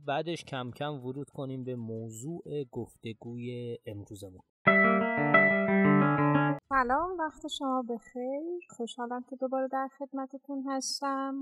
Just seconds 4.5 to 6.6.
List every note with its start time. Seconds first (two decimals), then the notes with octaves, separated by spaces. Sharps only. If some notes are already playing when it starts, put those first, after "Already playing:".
4.67 G3 E5
4.84 A#3
5.01 A#3
5.18 D3
5.34 G3 E5
5.51 G3
5.68 G3
5.85 D3
6.01 C#4
6.18 D3
6.35 C#4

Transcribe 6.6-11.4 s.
سلام وقت شما بخیر. خوشحالم که دوباره در خدمتتون هستم.